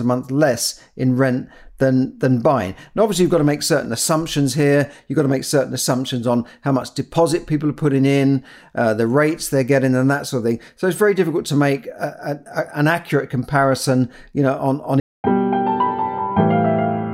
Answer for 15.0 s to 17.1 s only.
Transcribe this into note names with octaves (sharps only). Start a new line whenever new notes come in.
B2 G3 G5
G5
A5
B5
A5
A5
A2 E3 G3 G5
F5
E5
F5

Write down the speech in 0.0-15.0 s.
a month less in rent than than buying. And obviously, you've got to make certain assumptions here. You've got to make certain assumptions on how much deposit people are putting in, uh, the rates they're getting, and that sort of thing. So it's very difficult to make a, a, an accurate comparison, you know, on on